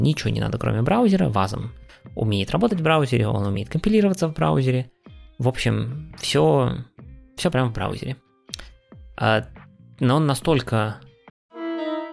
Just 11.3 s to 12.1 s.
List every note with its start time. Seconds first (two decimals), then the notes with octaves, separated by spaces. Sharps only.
11.54 A#3 E4
11.78 D#4